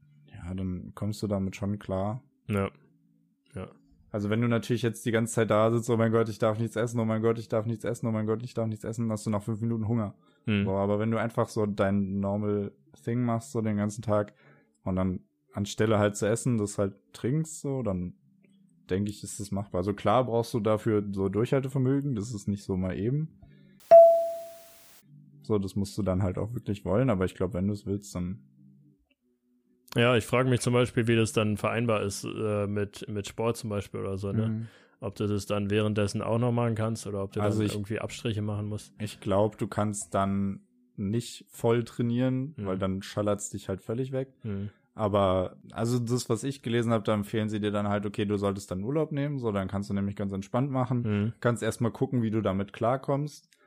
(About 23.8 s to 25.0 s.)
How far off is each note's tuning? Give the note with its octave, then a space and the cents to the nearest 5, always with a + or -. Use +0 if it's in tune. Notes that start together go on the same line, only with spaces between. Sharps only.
E5 +25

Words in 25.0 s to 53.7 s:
So, das musst du dann halt auch wirklich wollen, aber ich glaube, wenn du es willst, dann. Ja, ich frage mich zum Beispiel, wie das dann vereinbar ist äh, mit, mit Sport zum Beispiel oder so, ne? Mhm. Ob du das dann währenddessen auch noch machen kannst oder ob du Also dann ich- irgendwie Abstriche machen musst. Ich glaube, du kannst dann nicht voll trainieren, Mhm. weil dann schallert's dich halt völlig weg. Mhm. Aber also das, was ich gelesen habe, da empfehlen sie dir dann halt, okay, du solltest dann Urlaub nehmen, so dann kannst du nämlich ganz entspannt machen. Mhm. Kannst erstmal gucken, wie du damit klarkommst